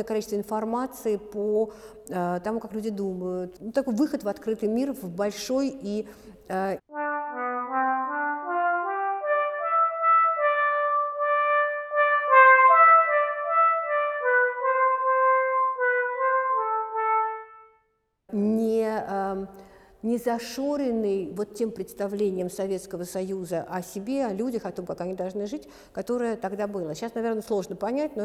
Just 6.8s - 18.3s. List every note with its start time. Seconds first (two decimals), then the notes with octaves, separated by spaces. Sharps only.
6.92 D4
7.30 B3
7.68 C4
8.07 D4
8.45 F4
8.84 G4
9.22 D5
9.60 E5
9.99 E5
10.38 D5
11.14 D5
11.92 D5
12.30 C5
12.69 E5
13.07 D5
13.46 E5
13.84 D5
14.22 B4
14.61 C5
15.00 C5
15.77 B4
16.16 C5
16.54 A4
16.92 A4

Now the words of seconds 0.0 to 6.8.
количество информации по э, тому, как люди думают. Ну, такой выход в открытый мир, в большой и э,